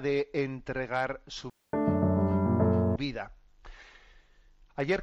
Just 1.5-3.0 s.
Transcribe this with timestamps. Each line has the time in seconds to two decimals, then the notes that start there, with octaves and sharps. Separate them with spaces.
1.73 A3 D4
1.87 F#2
2.02 F#2
2.16 G3
2.31 G3
2.46 A#2
2.60 F#2 A4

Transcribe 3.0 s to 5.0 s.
vida. Ayer